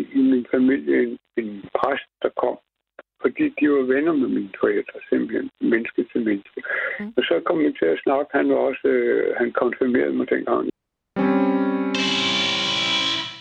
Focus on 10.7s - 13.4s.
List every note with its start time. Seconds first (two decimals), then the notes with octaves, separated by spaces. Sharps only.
11.16 G3 C4 C#4
11.95 E4 C5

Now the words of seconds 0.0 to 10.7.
i min familie en, en præst, der kom, fordi de var venner med mine forældre, simpelthen menneske til menneske. Mm. Og så kom vi til at snakke, han var også, øh, han konfirmerede mig dengang,